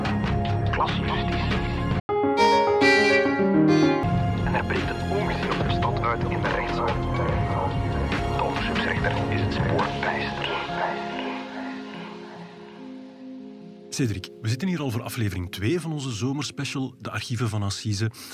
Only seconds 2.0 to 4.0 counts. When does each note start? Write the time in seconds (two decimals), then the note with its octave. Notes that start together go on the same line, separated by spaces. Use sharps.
2.09 G#4
2.23 C#4
2.38 G#3 A#4
2.52 C#5
2.67 G#4
2.81 C#4 G4
2.96 G#3
3.10 C#5
3.25 C#4
3.39 G3
3.54 D#3
3.68 F4 G4
3.83 C#4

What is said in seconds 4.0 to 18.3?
En er breekt een ongezien op de stad uit in de rechtszaal. De onderzoeksrechter is het spoor bijster. Cedric, we zitten hier al voor aflevering 2 van onze zomerspecial, de archieven van Assise.